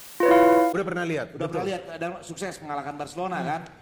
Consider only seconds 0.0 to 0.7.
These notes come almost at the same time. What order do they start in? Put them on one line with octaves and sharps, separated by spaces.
F4 B4 C#5 E4 F5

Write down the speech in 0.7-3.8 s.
udah pernah lihat, Udah betul. pernah lihat dan sukses mengalahkan Barcelona kan.